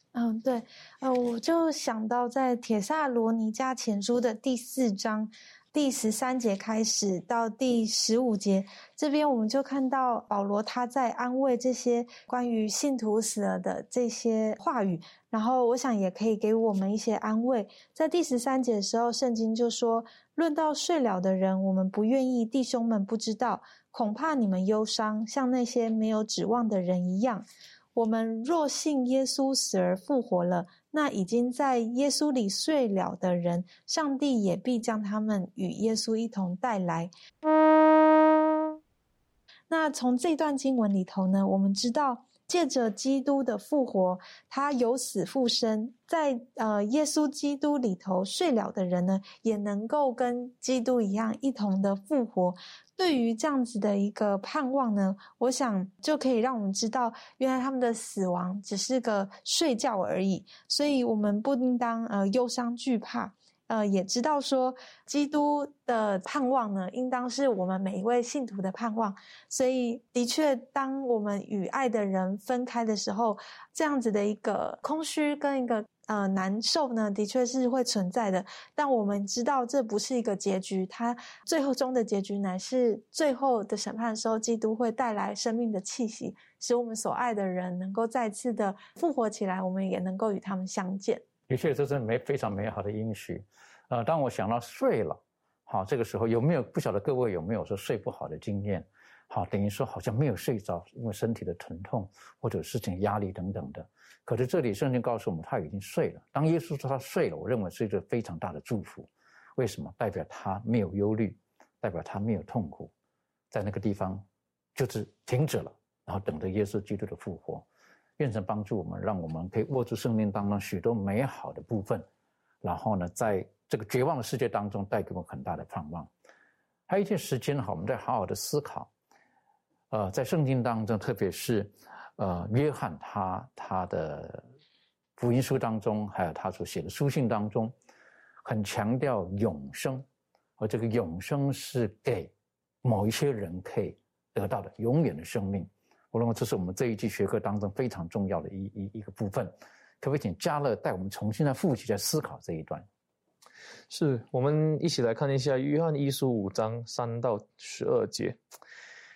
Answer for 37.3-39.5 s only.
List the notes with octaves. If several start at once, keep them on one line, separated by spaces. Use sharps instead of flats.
D#4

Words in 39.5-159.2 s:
那从这段经文里头呢，我们知道。借着基督的复活，他由死复生，在呃耶稣基督里头睡了的人呢，也能够跟基督一样一同的复活。对于这样子的一个盼望呢，我想就可以让我们知道，原来他们的死亡只是个睡觉而已，所以我们不应当呃忧伤惧怕。呃，也知道说，基督的盼望呢，应当是我们每一位信徒的盼望。所以，的确，当我们与爱的人分开的时候，这样子的一个空虚跟一个呃难受呢，的确是会存在的。但我们知道，这不是一个结局，它最后中的结局乃是最后的审判的时候，基督会带来生命的气息，使我们所爱的人能够再次的复活起来，我们也能够与他们相见。的确，这是美非常美好的应许。呃，当我想到睡了，好，这个时候有没有不晓得各位有没有说睡不好的经验？好，等于说好像没有睡着，因为身体的疼痛或者事情压力等等的。可是这里圣经告诉我们，他已经睡了。当耶稣说他睡了，我认为是一个非常大的祝福。为什么？代表他没有忧虑，代表他没有痛苦，在那个地方就是停止了，然后等着耶稣基督的复活。愿神帮助我们，让我们可以握住生命当中许多美好的部分，然后呢，在这个绝望的世界当中带给我很大的盼望。还有一些时间哈，我们再好好的思考。呃，在圣经当中，特别是呃约翰他他的福音书当中，还有他所写的书信当中，很强调永生，而这个永生是给某一些人可以得到的永远的生命。我认为这是我们这一季学科当中非常重要的一一一个部分，可不可以请嘉乐带我们重新来复习、再思考这一段？是我们一起来看一下《约翰一书》五章三到十二节。